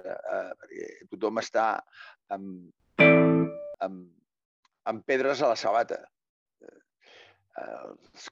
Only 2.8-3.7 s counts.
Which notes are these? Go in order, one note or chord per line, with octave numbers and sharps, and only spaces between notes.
A2 E3 A3 C4 D5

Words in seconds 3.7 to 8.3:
amb, amb pedres a la sabata. Eh, els